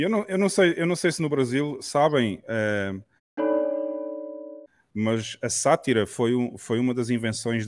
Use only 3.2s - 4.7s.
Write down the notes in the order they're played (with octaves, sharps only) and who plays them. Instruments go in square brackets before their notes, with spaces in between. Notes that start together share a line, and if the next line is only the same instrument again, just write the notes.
[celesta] D4 D#4 A4 C#5 D5 B5